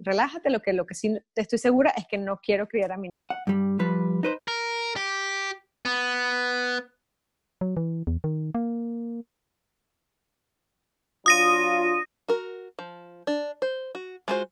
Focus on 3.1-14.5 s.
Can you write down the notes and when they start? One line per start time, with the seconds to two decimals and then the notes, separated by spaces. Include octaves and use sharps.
3.30 F#5
3.47 G2 G3
3.79 F3 G3 B4
4.23 D#4 B4 C5
4.48 A#4
4.96 G4
5.85 B3
7.61 F#3
7.77 E3
8.07 E2
8.24 D#3
8.55 A#3
11.26 F#3 D4 F4 D#6 A#6 D#7
12.28 F#4 A#4
12.79 F3
13.27 D4
13.62 C5
13.95 F#4
14.28 G#3 F4 F#4 A4 C5